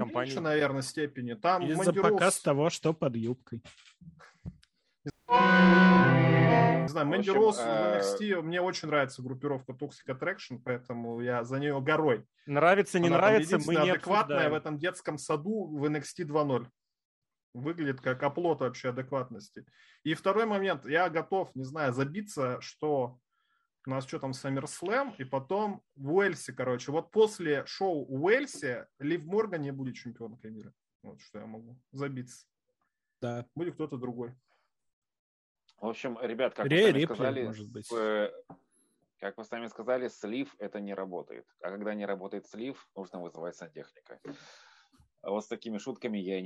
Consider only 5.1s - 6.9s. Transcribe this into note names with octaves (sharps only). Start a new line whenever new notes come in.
F3 F#3 B4 C5 F#5
C3 E3
A#3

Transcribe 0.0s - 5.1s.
компании. наверное, степени. Там И за показ того, что под юбкой. Не